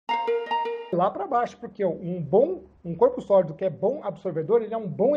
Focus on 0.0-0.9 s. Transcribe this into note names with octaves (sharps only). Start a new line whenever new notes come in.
C5 F5 A#5
A#4
D#5 A#5
A#4